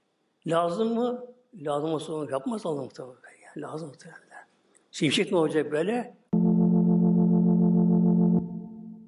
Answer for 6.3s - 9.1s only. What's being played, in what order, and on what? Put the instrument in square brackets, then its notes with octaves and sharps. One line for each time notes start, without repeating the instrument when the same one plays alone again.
[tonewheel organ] F3 A3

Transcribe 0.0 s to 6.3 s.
Lazım mı? Lazım olsa onu yapmaz Allah muhtemelen. Yani lazım muhtemelen. Şimşek ne olacak böyle?